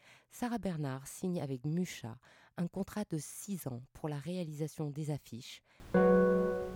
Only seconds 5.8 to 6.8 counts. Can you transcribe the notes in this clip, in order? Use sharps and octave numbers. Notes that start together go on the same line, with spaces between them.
F#3 G#3 F#4 B4 C#5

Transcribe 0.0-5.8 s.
Sarah Bernard signe avec Mucha un contrat de six ans pour la réalisation des affiches,